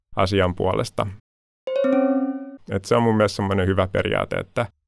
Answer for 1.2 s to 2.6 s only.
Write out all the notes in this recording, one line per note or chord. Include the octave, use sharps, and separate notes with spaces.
C5
C#5
C4
C#4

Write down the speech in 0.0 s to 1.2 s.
asian puolesta.